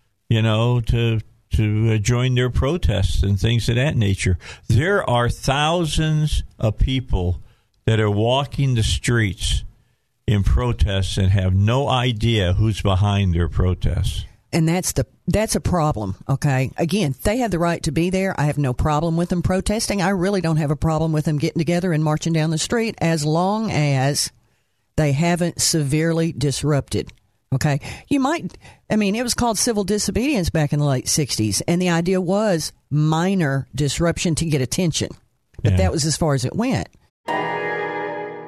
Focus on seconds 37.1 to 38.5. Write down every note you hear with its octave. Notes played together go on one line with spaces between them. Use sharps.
B2 D#3 E3 G#4 A#4 B4 D5 A#5